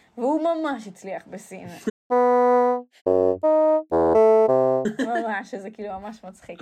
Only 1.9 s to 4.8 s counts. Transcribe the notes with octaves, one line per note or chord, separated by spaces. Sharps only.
B3
F#2
D#4
E2
A3
C3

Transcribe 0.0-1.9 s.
והוא ממש הצליח בסין,